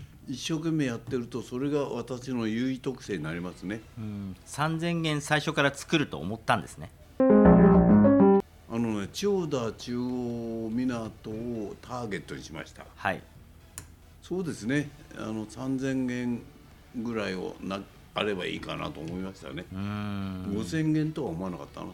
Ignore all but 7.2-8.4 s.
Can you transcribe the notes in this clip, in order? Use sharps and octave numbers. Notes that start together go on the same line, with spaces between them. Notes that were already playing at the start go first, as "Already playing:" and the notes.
Already playing: C4
G#3
A#1
G3
A#1
G#2
C#4
G3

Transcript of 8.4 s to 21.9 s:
あのね、千代田中央港をターゲットにしました。はいそうですね。あの3000元 ぐらいをなあればいいかなと思いましたね。うーん5000元とは思わなかったの。